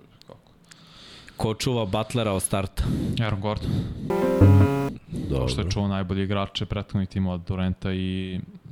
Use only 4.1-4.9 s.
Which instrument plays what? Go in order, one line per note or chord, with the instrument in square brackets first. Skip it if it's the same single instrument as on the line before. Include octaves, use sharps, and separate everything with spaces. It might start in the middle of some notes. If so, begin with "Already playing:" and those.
Already playing: [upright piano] F3 G3
C4
[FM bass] G2 [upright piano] C#3
[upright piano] C#3